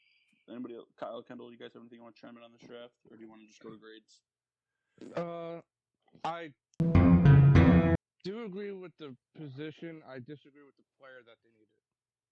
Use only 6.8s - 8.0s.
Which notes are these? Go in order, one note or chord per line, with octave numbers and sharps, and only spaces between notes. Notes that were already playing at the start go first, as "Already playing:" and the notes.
Already playing: E3
F2
C#3
F2 E3